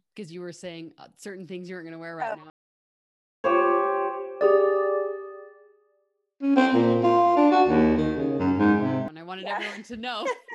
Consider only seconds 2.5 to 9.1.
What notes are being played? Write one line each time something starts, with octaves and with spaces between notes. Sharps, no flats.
G4 C5 C#5
G4 G#4 D5
C#4
C4
A#2
F4
D4
F#4
D#2
D#3
C#3
F#2
G#2
C3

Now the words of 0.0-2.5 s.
because you were saying uh, certain things you weren't going to wear right Oh, now.